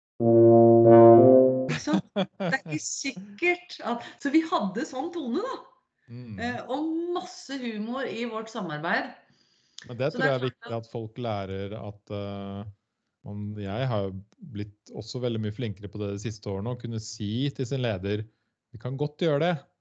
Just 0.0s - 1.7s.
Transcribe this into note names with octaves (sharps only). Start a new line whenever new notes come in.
A#2
A#2
C3